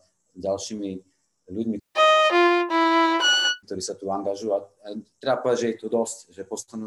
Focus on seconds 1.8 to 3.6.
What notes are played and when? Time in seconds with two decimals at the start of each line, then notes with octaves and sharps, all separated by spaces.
1.97 D#5
2.32 F4
2.71 E4
3.22 F#6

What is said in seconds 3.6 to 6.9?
ktorí sa tu angažujú. A treba povedať, že je tu dosť, že poslednú